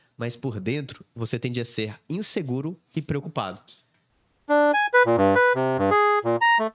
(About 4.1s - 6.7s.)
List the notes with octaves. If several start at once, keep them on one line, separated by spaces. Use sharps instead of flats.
D4
G#5
B4
A#2
G2
B4
C3
G2
G#4
A#2
A#5
A3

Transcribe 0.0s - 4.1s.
mas por dentro você tende a ser inseguro e preocupado.